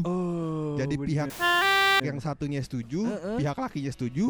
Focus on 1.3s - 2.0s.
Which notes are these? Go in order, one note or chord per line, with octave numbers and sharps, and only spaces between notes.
F4
G4